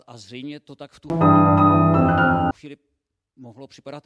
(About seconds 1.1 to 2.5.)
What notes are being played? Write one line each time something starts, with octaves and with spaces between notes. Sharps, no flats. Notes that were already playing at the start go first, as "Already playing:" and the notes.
Already playing: E3
G2 D#6
G2
D#6
E3
F2 E6
F#6
F2 F6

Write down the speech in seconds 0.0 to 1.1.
a zřejmě to tak v tu